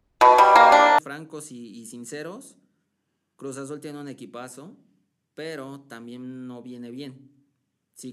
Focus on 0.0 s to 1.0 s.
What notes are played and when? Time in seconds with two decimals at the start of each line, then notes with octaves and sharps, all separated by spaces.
0.21 B2
0.38 G3
0.56 A#3
0.72 D4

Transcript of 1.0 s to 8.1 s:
francos y, sinceros. Cruz Azul tiene un equipazo, pero también no viene bien. Si